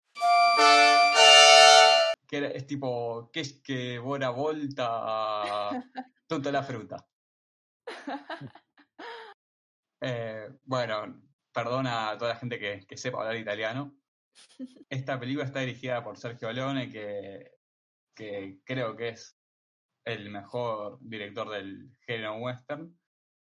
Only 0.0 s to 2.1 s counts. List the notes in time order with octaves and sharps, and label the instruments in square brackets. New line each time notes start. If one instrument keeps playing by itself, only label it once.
[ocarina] F5 [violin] D6
[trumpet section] D4 A4 [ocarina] F5
[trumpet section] A4 F#5 [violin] D5 F6 [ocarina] E5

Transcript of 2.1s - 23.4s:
Que era- es tipo, que es que buena volta, tutta la fruta. Eh, bueno, perdona a toda la gente que, que sepa hablar italiano. Esta película está dirigida por Sergio Leone, que, que creo que es el mejor director del género western.